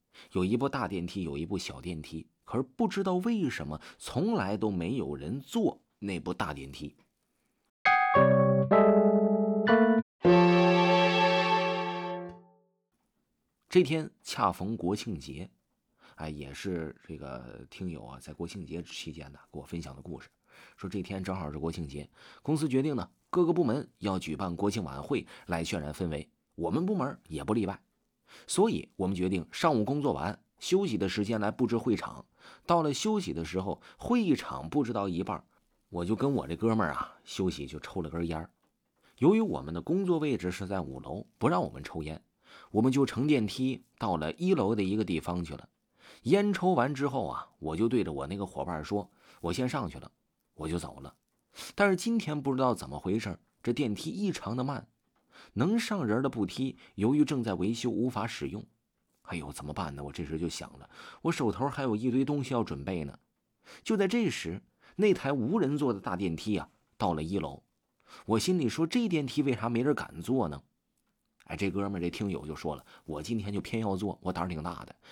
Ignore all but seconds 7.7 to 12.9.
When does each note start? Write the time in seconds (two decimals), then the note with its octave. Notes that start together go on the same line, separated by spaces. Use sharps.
7.85 F#5 G5 D#6 G#6 C7 C#7
8.14 C3 G3 C#5 C#6
8.71 G3 G#3 G#4 A4 E5
9.67 A3 A#3 B5 F#6 A6
10.25 F3 G4 A4 C#5